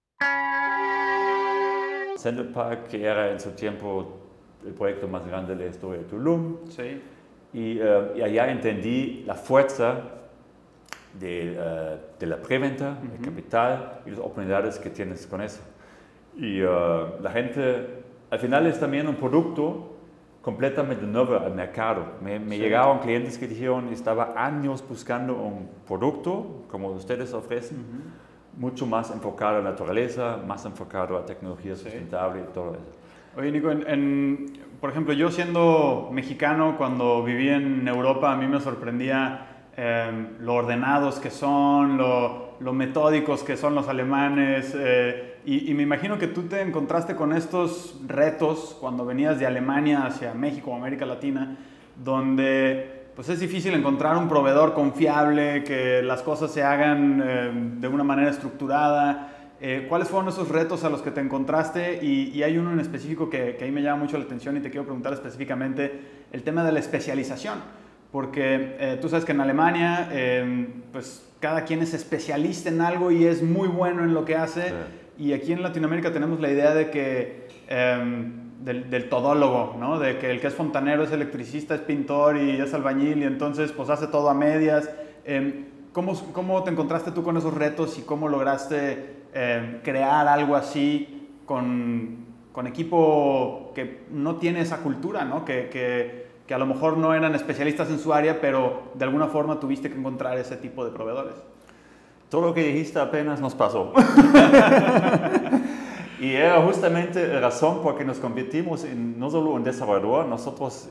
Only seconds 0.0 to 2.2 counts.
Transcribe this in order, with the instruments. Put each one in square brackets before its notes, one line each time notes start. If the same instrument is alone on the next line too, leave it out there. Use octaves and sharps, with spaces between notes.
[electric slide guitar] C#4 [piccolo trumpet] B5
[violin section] G4